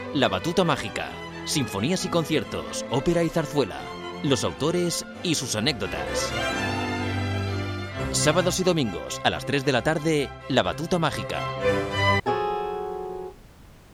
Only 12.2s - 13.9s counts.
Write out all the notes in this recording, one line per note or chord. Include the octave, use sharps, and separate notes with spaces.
F3 F#3 F#4 G#4 A4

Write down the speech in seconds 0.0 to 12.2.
La Batuta Mágica. Sinfonías y conciertos, ópera y zarzuela. Los autores y sus anécdotas. Sábados y domingos a las 3 de la tarde, La Batuta Mágica.